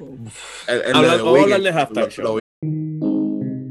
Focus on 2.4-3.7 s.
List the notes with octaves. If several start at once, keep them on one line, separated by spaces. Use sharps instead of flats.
D#3
G#3 C4 D#4
C3